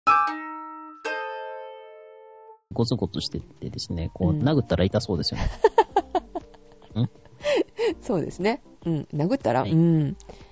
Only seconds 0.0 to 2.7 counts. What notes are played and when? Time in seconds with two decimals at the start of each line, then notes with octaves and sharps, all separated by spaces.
0.07 G#5 D6 E6 G6
0.27 D#4
1.05 A4 C5 D#5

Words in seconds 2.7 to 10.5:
ゴツゴツしててですね、こう、うん殴ったら痛そうですよね。そうですね。うん。殴ったら、はいうん。